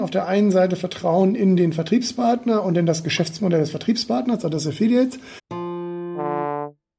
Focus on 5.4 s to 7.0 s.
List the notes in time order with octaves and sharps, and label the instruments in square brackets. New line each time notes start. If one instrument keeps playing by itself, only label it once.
[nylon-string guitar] F3
[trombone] D3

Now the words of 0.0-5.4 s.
Auf der einen Seite Vertrauen in den Vertriebspartner und in das Geschäftsmodell des Vertriebspartners, also des Affiliates.